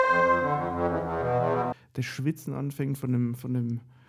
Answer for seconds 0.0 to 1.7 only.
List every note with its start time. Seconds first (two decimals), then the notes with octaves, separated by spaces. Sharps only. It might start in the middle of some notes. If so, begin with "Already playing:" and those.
Already playing: C5
0.08 F2
0.24 F2
0.39 D3
0.55 F2
0.72 F2
0.87 E2
1.02 E2
1.19 B2
1.35 E2
1.50 B2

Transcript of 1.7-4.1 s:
das Schwitzen anfängt von dem, von dem,